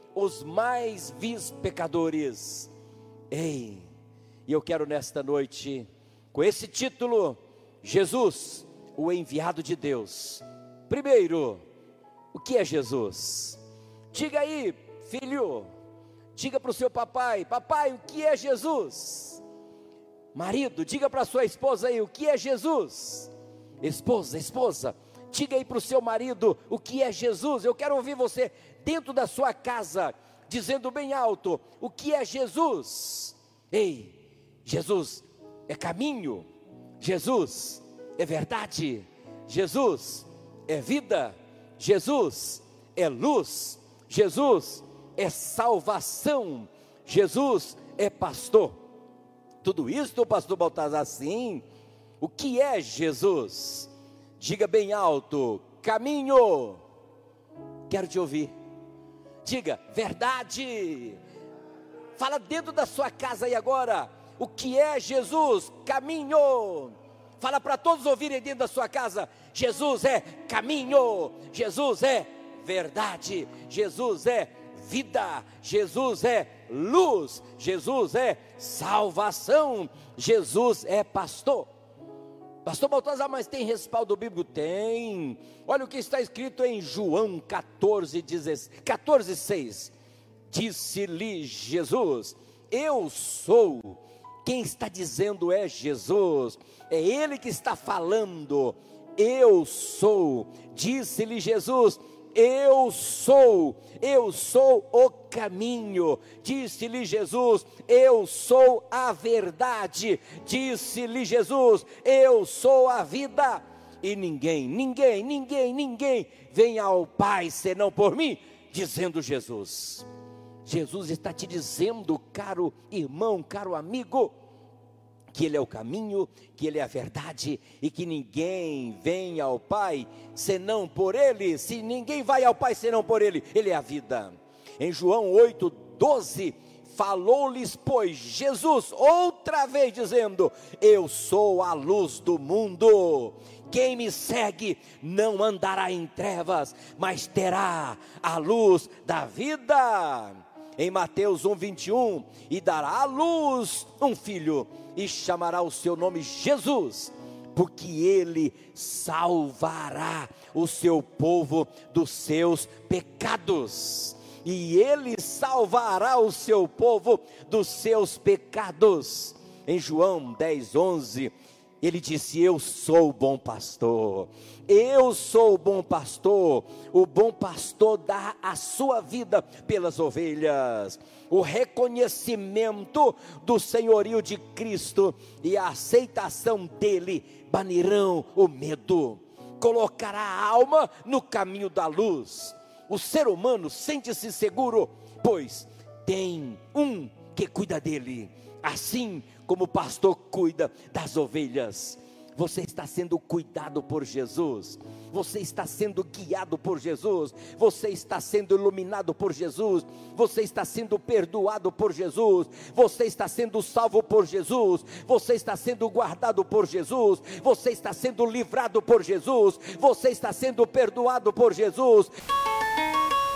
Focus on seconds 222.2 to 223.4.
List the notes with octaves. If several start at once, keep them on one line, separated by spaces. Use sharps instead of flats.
C#5
A4
A5
D#4
C#5
C#5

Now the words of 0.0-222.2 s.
os mais vis pecadores. Ei, e eu quero nesta noite, com esse título, Jesus, o enviado de Deus. Primeiro, o que é Jesus? Diga aí, filho, diga para o seu papai: Papai, o que é Jesus? Marido, diga para sua esposa aí o que é Jesus. Esposa, esposa, diga aí para o seu marido o que é Jesus. Eu quero ouvir você dentro da sua casa, dizendo bem alto: o que é Jesus? Ei, Jesus é caminho, Jesus é verdade, Jesus é vida, Jesus é luz, Jesus é salvação, Jesus é pastor. Tudo isso, pastor Baltazar, sim. O que é Jesus? Diga bem alto: caminho. Quero te ouvir. Diga, verdade. Fala dentro da sua casa aí agora. O que é Jesus? Caminho. Fala para todos ouvirem dentro da sua casa. Jesus é caminho. Jesus é verdade. Jesus é vida. Jesus é luz, Jesus é salvação, Jesus é pastor. Pastor Baltazar, mas tem respaldo bíblico? Tem. Olha o que está escrito em João 14, 16, 14 6. Disse-lhe Jesus: Eu sou. Quem está dizendo é Jesus, é Ele que está falando. Eu sou. Disse-lhe Jesus: eu sou, eu sou o caminho, disse-lhe Jesus, eu sou a verdade, disse-lhe Jesus, eu sou a vida, e ninguém, ninguém, ninguém, ninguém vem ao Pai senão por mim, dizendo Jesus. Jesus está te dizendo, caro irmão, caro amigo, que Ele é o caminho, que Ele é a verdade e que ninguém vem ao Pai senão por Ele. Se ninguém vai ao Pai senão por Ele, Ele é a vida. Em João 8, 12, falou-lhes, pois, Jesus, outra vez dizendo: Eu sou a luz do mundo. Quem me segue não andará em trevas, mas terá a luz da vida em Mateus 1:21, e dará à luz um filho e chamará o seu nome Jesus, porque ele salvará o seu povo dos seus pecados. E ele salvará o seu povo dos seus pecados. Em João 10, 11, ele disse: Eu sou o bom pastor, eu sou o bom pastor. O bom pastor dá a sua vida pelas ovelhas. O reconhecimento do senhorio de Cristo e a aceitação dele banirão o medo, colocará a alma no caminho da luz. O ser humano sente-se seguro, pois tem um que cuida dele, assim como pastor cuida das ovelhas. Você está sendo cuidado por Jesus, você está sendo guiado por Jesus, você está sendo iluminado por Jesus, você está sendo perdoado por Jesus, você está sendo salvo por Jesus, você está sendo guardado por Jesus, você está sendo livrado por Jesus, você está sendo perdoado por Jesus,